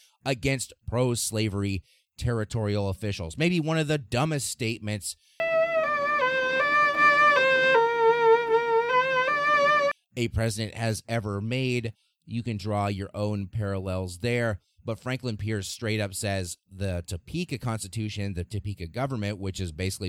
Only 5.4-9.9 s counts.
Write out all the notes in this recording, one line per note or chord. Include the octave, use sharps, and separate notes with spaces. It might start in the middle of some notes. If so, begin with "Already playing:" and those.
Already playing: E5
D5
C5
D5
D5
C5
A#4
A#4
C5
D5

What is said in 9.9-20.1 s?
a president has ever made. You can draw your own parallels there. But Franklin Pierce straight up says the Topeka Constitution, the Topeka government, which is basically